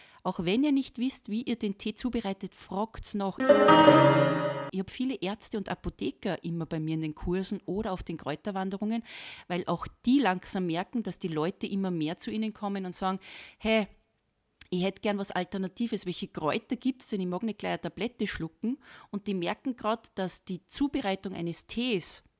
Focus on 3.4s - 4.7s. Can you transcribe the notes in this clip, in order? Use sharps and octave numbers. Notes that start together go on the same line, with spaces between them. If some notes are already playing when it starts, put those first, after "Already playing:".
Already playing: C4
G#3 D4
E3 D#4
D#4
C#3 D4